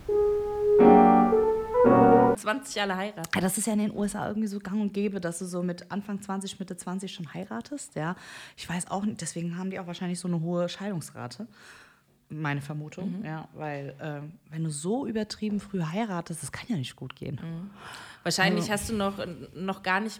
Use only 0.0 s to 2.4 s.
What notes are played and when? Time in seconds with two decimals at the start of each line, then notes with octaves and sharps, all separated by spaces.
0.09 G#4
0.79 F#3 A#3 D4 G4
1.32 A4
1.74 B4
1.84 B2 G3 A#3 C#4 F#4 A#4
1.98 A#4
2.11 A#4
2.18 B4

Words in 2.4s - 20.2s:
20 alle heiraten. ja, das ist ja in den USA irgendwie so gang und gäbe, dass du so mit Anfang 20, Mitte 20 schon heiratest, ja. Ich weiß auch nicht, deswegen haben die auch wahrscheinlich so eine hohe Scheidungsrate. Meine Vermutung, ja, weil ähm, wenn du so übertrieben früh heiratest, das kann ja nicht gut gehen. Wahrscheinlich hast du noch, noch gar nicht